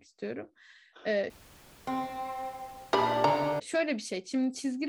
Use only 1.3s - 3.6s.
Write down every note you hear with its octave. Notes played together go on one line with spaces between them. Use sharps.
C4
A#2 D4 G4 D5 B5
D3 A#5